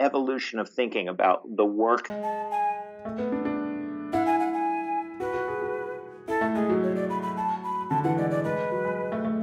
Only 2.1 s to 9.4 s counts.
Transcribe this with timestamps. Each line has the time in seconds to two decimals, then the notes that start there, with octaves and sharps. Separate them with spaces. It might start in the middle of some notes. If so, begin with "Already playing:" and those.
Already playing: G#3
2.23 A5
2.51 G#5
3.05 A3
3.18 B3
3.32 D4
3.45 D4
4.13 E4 F#5
4.26 G#5
4.40 F#5
4.53 G#5
5.20 F#4 B4
5.34 F#4
5.48 G#4
5.62 F#4
6.28 E4 A4
6.41 A3
6.55 G#3 G#4
6.69 F#3
6.83 C#5
6.96 D5
7.10 B5
7.22 B5
7.37 A5
7.63 B5
7.90 D3 A5
8.04 E3 F#5
8.17 G#3 D5
8.30 D5
8.44 G#3 B4
8.72 F#3
8.84 G#3
9.12 A3
9.25 A3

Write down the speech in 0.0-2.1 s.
evolution of thinking about the work